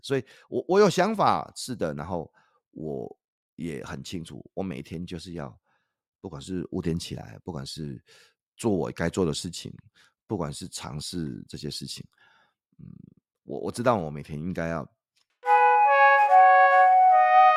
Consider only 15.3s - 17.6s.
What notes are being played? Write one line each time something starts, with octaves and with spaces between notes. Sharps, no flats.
B4 G#5
C#5
G#5
C#5 F#5
F#5
D#5